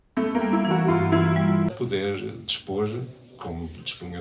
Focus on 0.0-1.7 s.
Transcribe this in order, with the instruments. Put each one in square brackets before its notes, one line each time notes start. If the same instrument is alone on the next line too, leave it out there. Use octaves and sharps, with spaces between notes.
[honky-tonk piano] A3 [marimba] B3
[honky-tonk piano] A#3
[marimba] G3
[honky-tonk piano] E4
[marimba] E3
[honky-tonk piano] F#4
[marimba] G2 [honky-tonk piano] F4
[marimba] E3 [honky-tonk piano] E4
[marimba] G3